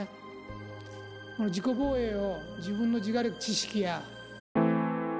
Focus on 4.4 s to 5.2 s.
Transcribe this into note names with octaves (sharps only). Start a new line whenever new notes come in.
E3 A3 C4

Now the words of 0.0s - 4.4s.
この自己防衛を自分の自我力知識や